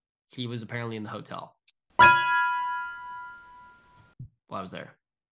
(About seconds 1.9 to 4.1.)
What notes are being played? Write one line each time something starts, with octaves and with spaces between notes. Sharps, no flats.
B5 F6 G#6 D#7